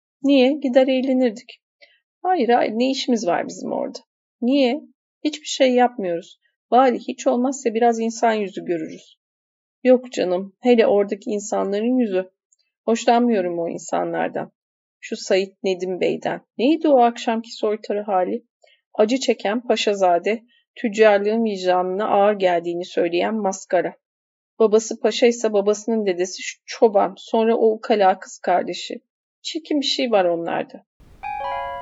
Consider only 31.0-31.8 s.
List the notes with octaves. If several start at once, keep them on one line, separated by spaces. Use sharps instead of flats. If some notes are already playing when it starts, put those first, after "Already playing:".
G5 G#5
C#5 B5
F5